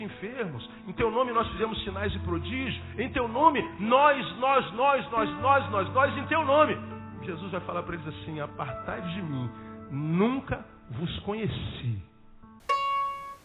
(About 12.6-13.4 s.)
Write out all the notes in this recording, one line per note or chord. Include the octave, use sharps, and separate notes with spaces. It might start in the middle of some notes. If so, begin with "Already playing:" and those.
C#5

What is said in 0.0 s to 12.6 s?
enfermos, em teu nome nós fizemos sinais e prodígios. Em teu nome, nós, nós, nós, nós, nós, nós, nós, em teu nome. Jesus vai falar para eles assim, apartai de mim, nunca vos conheci.